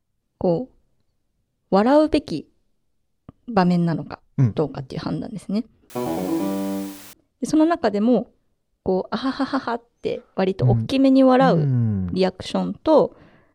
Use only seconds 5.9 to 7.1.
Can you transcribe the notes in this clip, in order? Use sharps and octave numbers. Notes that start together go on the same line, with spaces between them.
B2
E2
F#2
E3
G2